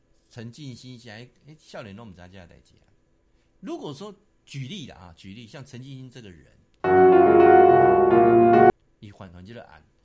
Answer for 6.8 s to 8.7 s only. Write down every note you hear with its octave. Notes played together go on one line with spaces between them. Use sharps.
F#2 F#4
F4
G#3
F#4
C2 F#4
A#2 F4
G#3 F#4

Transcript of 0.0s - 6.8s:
沉浸心想哎哎，少年都不知道这样代志。如果说举例了啊，举例像陈进兴这个人，